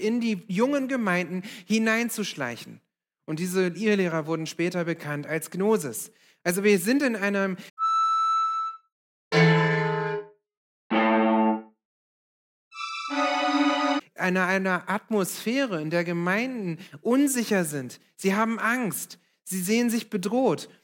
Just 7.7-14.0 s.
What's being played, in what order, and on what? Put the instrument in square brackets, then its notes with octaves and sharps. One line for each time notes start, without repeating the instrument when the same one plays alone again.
[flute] E6
[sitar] D#3 G#3 A4
[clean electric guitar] A3 E4 C#5 G5
[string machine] D6 E6
C#4 D4 F#5 B5 D#6